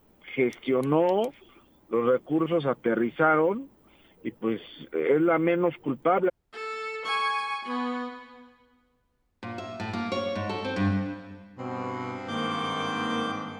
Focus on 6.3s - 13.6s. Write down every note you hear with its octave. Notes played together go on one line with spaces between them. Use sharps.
A4
G#5 C#6
B3
A#2
E5
A2
A#3
C#5
G#2
A4
C4
G2
G2 B2 C4
G#2 D#3 A#3 D6 G6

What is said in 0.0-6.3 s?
gestionó, los recursos aterrizaron y pues es la menos culpable.